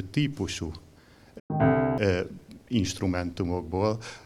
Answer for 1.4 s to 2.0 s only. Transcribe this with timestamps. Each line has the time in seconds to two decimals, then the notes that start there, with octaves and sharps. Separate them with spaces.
1.50 D#3
1.60 C2 D3